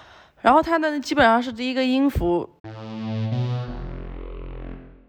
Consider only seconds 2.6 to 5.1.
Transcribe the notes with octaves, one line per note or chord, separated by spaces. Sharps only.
A2
B2
F1